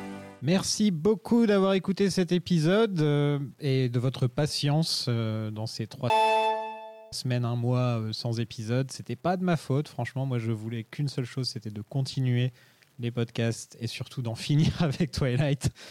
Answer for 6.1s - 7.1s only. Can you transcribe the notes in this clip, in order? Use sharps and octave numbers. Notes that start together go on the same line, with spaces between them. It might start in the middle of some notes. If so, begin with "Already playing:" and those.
Already playing: A3 A5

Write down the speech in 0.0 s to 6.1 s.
Merci beaucoup d'avoir écouté cet épisode euh, et de votre patience euh, dans ces trois